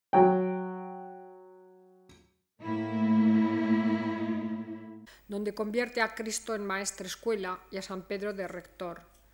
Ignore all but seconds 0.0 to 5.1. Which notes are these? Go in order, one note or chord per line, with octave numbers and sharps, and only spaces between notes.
F#3 G5
A2 A3 A#3 E4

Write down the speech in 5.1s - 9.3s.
donde convierte a Cristo en maestra escuela y a San Pedro de rector.